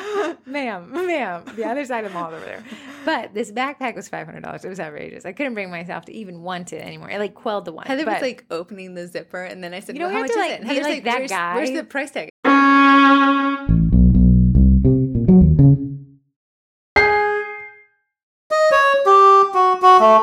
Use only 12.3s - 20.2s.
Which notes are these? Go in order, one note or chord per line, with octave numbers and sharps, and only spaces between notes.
C#4
A1
B1
B1
C2
C3
A#2
F#3
D#2
C#3
G#4 G#5 G6 C7
D#5
C#5
G4
F#4
F#4
A3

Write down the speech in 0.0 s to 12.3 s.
ma'am, ma'am, the other side of the mall over there. But this backpack was five hundred dollars. It was outrageous. I couldn't bring myself to even want it anymore. I like quelled the one. Heather was like opening the zipper, and then I said, You don't well, how have much to, is like, it? And Heather's like that where's, guy." where's the price tag?